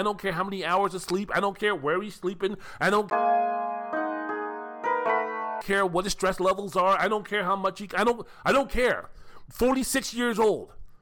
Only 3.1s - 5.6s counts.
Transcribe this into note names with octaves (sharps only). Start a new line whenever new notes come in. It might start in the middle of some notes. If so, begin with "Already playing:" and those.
G#3 A#3 G#5
D#4 F#5
G#4
A#4 B4
A3 F#5 B5